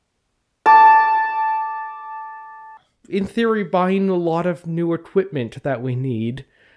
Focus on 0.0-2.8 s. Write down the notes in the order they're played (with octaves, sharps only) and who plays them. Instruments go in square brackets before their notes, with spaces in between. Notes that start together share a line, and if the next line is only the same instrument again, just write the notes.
[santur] A5 D6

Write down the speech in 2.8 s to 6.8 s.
in theory, buying a lot of new equipment that we need